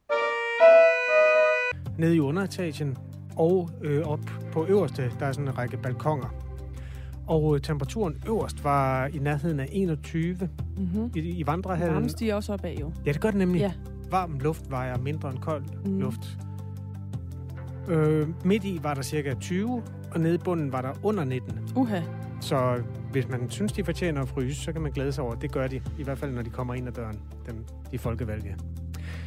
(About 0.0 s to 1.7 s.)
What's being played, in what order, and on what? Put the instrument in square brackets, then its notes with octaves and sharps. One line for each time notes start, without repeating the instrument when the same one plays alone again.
[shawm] A#4 [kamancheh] D5
[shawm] B4 [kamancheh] E5
[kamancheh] D#5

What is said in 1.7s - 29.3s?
nede i underetagen, og øh, op på øverste, der er sådan en række balkonger. Og øh, temperaturen øverst var i nærheden af 21 mm-hmm. i, i vandrehallen. Varmen stiger også opad jo. Ja, det gør det nemlig. Ja. Varm luft vejer mindre end kold mm. luft. Øh, midt i var der cirka 20, og nede i bunden var der under 19. Uha. Så hvis man synes, de fortjener at fryse, så kan man glæde sig over. Det gør de, i hvert fald når de kommer ind ad døren, dem, de folkevalgte.